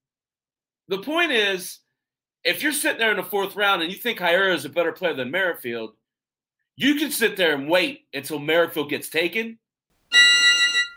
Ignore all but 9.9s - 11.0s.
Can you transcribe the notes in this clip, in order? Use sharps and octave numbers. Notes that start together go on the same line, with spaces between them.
F6 B6